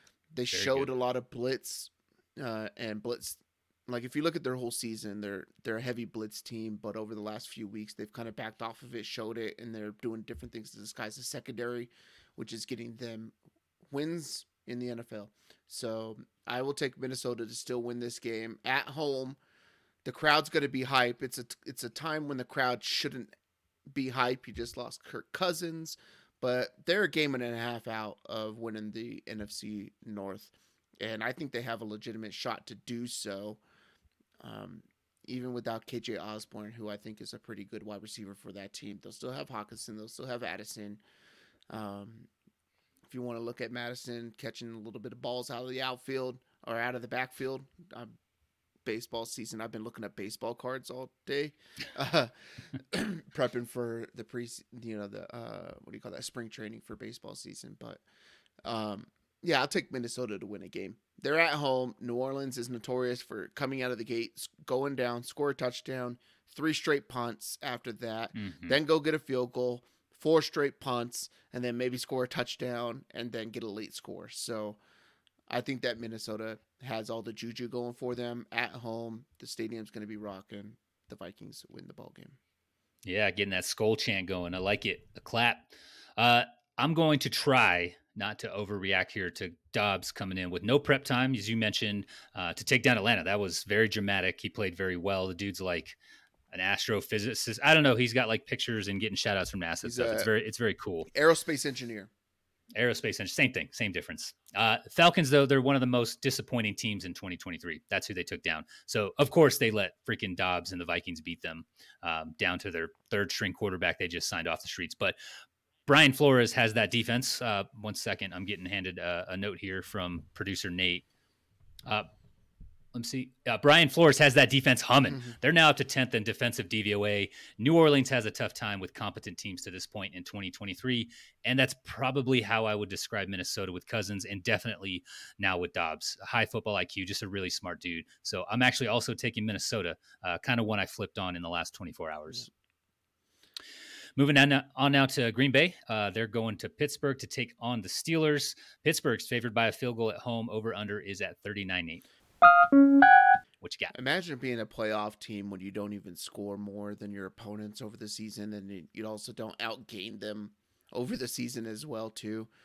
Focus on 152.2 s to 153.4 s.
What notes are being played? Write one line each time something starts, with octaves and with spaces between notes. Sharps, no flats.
F5 D#6 F6
C#4
F#5 G5 F#6 G#6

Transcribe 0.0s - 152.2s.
They Very showed good. a lot of blitz uh, and blitz like if you look at their whole season, they're they're a heavy blitz team, but over the last few weeks they've kind of backed off of it, showed it, and they're doing different things to disguise the secondary, which is getting them wins in the NFL. So I will take Minnesota to still win this game at home. The crowd's going to be hype. It's a it's a time when the crowd shouldn't be hype. You just lost Kirk Cousins, but they're a game and a half out of winning the NFC North, and I think they have a legitimate shot to do so um, even without KJ Osborn, who I think is a pretty good wide receiver for that team. They'll still have Hockenson. They'll still have Addison. Um, if you want to look at Mattison catching a little bit of balls out of the outfield or out of the backfield, um, baseball season. I've been looking at baseball cards all day, uh, prepping for the pre, you know, the uh, what do you call that? Spring training for baseball season. But um, yeah, I'll take Minnesota to win a game. They're at home. New Orleans is notorious for coming out of the gate, going down, score a touchdown, three straight punts after that, Mhm. then go get a field goal, four straight punts, and then maybe score a touchdown and then get a late score. So I think that Minnesota has all the juju going for them at home. The stadium's going to be rocking. The Vikings win the ball game. Yeah, getting that skull chant going. I like it. A clap. Uh, I'm going to try not to overreact here to Dobbs coming in with no prep time, as you mentioned, uh, to take down Atlanta. That was very dramatic. He played very well. The dude's like an astrophysicist. I don't know. He's got like pictures and getting shout outs from NASA He's stuff. it's very, it's very cool. Aerospace engineer. Aerospace and same thing, same difference. Uh, Falcons, though, they're one of the most disappointing teams in 2023. That's who they took down. So, of course, they let freaking Dobbs and the Vikings beat them um, down to their third string quarterback they just signed off the streets. But Brian Flores has that defense. Uh, one second, I'm getting handed a, a note here from producer Nate. Uh, let me see. Uh, Brian Flores has that defense humming. They're now up to 10th in defensive DVOA. New Orleans has a tough time with competent teams to this point in 2023. And that's probably how I would describe Minnesota with Cousins and definitely now with Dobbs. High football IQ, just a really smart dude. So I'm actually also taking Minnesota, uh, kind of one I flipped on in the last 24 hours. Moving on now, on now to Green Bay. Uh, they're going to Pittsburgh to take on the Steelers. Pittsburgh's favored by a field goal at home. Over under is at 39 8.